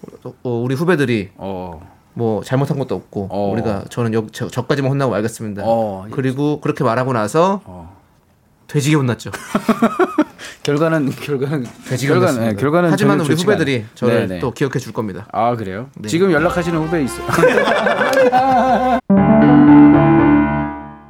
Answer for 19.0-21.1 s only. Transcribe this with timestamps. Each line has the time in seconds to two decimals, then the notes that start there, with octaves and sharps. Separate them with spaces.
19.10 G3
19.17 D2
19.29 A3
19.42 D3
19.48 B3
19.67 D2 D4
19.93 D2 E4
20.18 D2 D4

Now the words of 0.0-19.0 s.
어, 우리 후배들이 어, 뭐 잘못한 것도 없고 어. 우리가 저는 여, 저, 저까지만 혼나고 알겠습니다. 어. 그리고 그렇게 말하고 나서 어. 돼지게 혼났죠. 결과는 결과는 돼지게 결과는 혼났습니다. 네, 결과는 하지만 우리 후배들이 않아요. 저를 네네. 또 기억해 줄 겁니다. 아 그래요? 네. 지금 연락하시는 후배 있어.